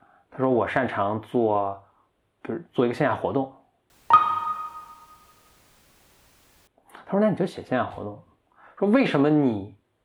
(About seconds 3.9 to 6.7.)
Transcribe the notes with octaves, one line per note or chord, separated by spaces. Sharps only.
A#5 D#6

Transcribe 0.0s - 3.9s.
他说我擅长做，比如做一个线下活动。